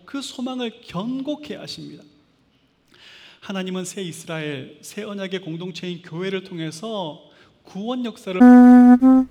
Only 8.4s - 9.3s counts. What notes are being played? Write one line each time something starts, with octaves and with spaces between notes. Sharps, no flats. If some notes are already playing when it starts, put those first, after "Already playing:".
Already playing: B3
C4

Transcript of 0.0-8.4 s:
그 소망을 견고케 하십니다. 하나님은 새 이스라엘, 새 언약의 공동체인 교회를 통해서 구원 역사를